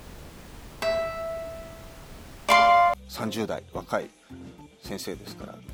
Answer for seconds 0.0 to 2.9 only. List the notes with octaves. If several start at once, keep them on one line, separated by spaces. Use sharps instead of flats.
E5
D5 F5 C6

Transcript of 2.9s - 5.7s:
30代若い 先生ですから